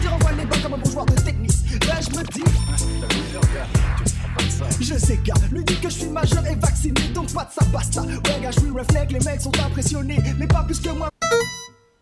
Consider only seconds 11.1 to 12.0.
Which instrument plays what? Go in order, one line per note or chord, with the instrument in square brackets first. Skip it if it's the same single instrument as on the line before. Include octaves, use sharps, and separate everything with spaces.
[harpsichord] E5
A#4
B5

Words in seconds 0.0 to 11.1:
dire envoie les balles comme un joueur de tennis. Là, je me dis. Je sais gars, lui dit que je suis majeur et vacciné donc pas de ça basta Ouais gars je suis reflect, les mecs sont impressionnés Mais pas plus que moi